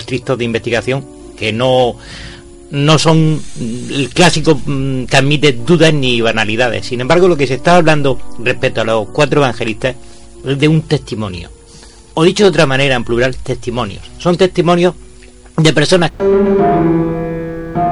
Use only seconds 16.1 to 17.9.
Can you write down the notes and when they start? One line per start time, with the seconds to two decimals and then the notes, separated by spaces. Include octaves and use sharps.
16.20 G3
16.32 G#3
16.46 G3
16.59 F3
16.72 E3
17.75 F3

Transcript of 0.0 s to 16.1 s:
estrictos de investigación que no, no son mm, el clásico mm, que admite dudas ni banalidades. Sin embargo, lo que se está hablando respecto a los cuatro evangelistas es de un testimonio. O dicho de otra manera, en plural, testimonios. Son testimonios de personas